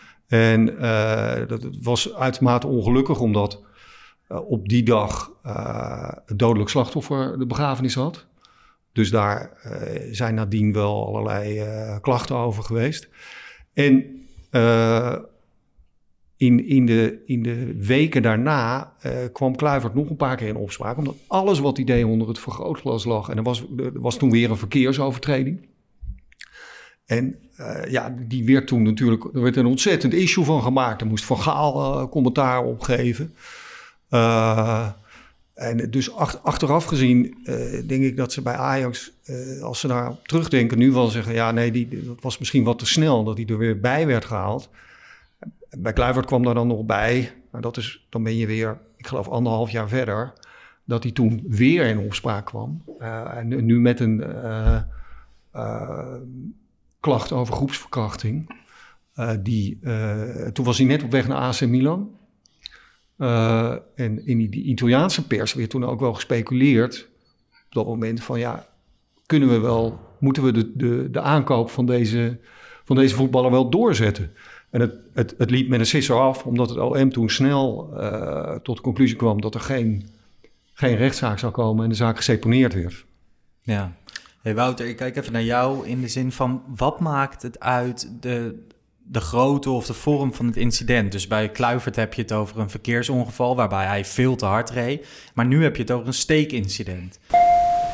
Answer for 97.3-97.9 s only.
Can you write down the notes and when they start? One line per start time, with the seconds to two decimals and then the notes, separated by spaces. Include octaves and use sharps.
97.34 F5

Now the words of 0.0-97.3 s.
En dat was uitermate ongelukkig omdat op die dag het dodelijk slachtoffer de begrafenis had. Dus daar uh, zijn nadien wel allerlei klachten over geweest. En in, in, de, in de weken daarna kwam Kluivert nog een paar keer in opspraak. Omdat alles wat hij deed onder het vergrootglas lag. En er was, er was toen weer een verkeersovertreding. En ja, die werd toen natuurlijk, er werd een ontzettend issue van gemaakt. Er moest Van Gaal commentaar opgeven. Uh, en dus achteraf gezien uh, denk ik dat ze bij Ajax, uh, als ze daar terugdenken, nu wel zeggen: ja, nee, die, dat was misschien wat te snel dat hij er weer bij werd gehaald. Bij Kluivert kwam daar dan nog bij, maar dat is, dan ben je weer, ik geloof, anderhalf jaar verder, dat hij toen weer in opspraak kwam. En nu met een klacht over groepsverkrachting. die, toen was hij net op weg naar AC Milan. Uh, en in die, Italiaanse pers werd toen ook wel gespeculeerd op dat moment van ja, kunnen we wel, moeten we de, de, de aankoop van deze, van deze voetballer wel doorzetten? En het, het, het liep met een sisser af, omdat het OM toen snel uh, tot de conclusie kwam dat er geen, geen rechtszaak zou komen en de zaak geseponeerd werd. Ja. Hey Wouter, ik kijk even naar jou in de zin van wat maakt het uit de, de grootte of de vorm van het incident. Dus bij Kluivert heb je het over een verkeersongeval waarbij hij veel te hard reed. Maar nu heb je het over een steekincident.